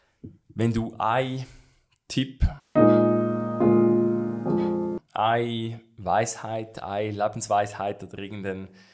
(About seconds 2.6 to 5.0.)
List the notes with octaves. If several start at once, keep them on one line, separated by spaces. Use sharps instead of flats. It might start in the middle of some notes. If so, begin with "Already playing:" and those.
A#2 G#3 D#4
A#2 G#3 F4
F2 F3 G#3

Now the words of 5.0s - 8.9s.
eine Weisheit, eine Lebensweisheit oder irgendeinen